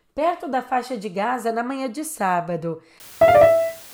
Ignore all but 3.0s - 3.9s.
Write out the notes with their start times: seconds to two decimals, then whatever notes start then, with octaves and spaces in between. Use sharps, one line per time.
3.21 E5
3.28 F5
3.35 D5
3.41 E5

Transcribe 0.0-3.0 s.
perto da faixa de Gaza na manhã de sábado.